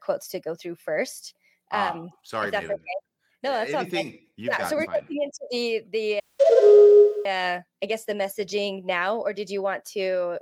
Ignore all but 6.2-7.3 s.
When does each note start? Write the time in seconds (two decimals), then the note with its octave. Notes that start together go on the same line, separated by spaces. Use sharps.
6.40 C#5
6.45 E5
6.50 A#4
6.56 C5
6.61 G#4